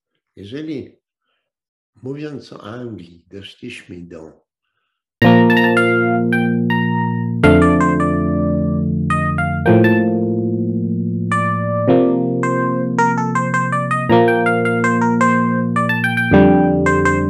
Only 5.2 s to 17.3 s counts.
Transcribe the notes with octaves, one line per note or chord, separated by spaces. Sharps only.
A#2 F3 A#3 A#5
A5
A#5
A5
F5
G5
A#5
F2 D3 F3 A3 F5
D5
C5
D5
D#5
F5
A2 F3 A#3 G5
A5
D5
C3 F3 A#3
C5
A#4
A4
C5
C5
D5
D#5
A#2 F3 A#3 A#5
G5
F5
F5
C5
A#4
C5
D5
A5
G5
G5
F2 D3 G3
C5
C5